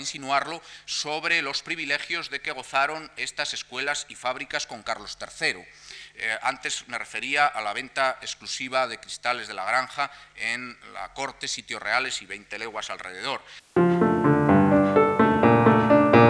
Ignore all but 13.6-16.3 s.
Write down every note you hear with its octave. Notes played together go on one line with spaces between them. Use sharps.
F3
A3
D3
G2
D4
A4
A3
A#2
A3
D4
A#2